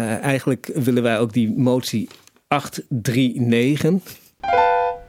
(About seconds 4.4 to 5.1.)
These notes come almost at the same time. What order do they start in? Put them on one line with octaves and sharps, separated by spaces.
G5 F5 B4 A5